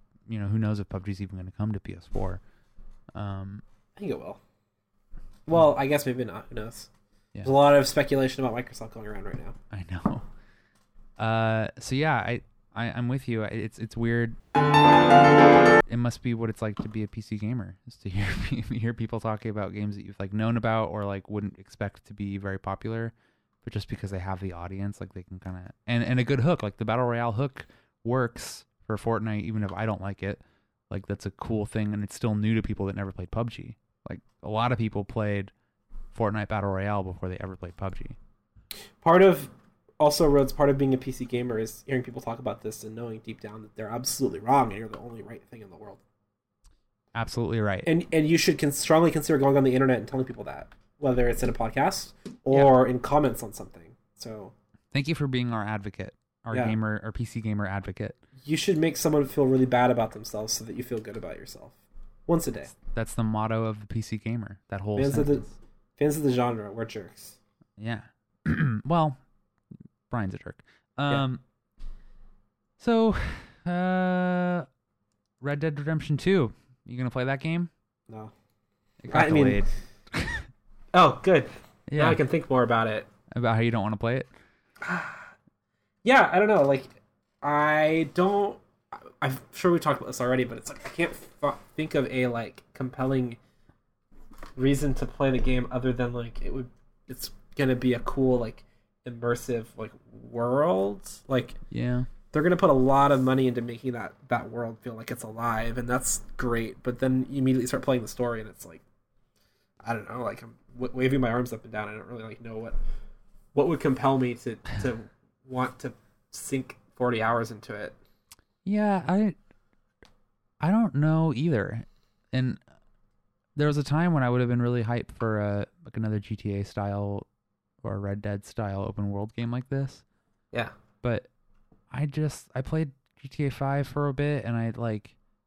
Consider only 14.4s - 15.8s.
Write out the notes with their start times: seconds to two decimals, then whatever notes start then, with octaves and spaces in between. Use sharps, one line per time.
14.55 D3 G#5
14.74 A5
14.82 F3 B3 D4
14.93 G#5
15.10 D3 F5
15.24 A4
15.38 F3 B3 D4 G#4
15.53 G#4
15.66 A4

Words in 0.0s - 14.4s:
you know who knows if PUBG's even going to come to PS4. Um, I think it will. Well, I guess maybe not. Who knows? Yeah. There's a lot of speculation about Microsoft going around right now. I know. Uh, so yeah, I, I I'm with you. It's it's weird.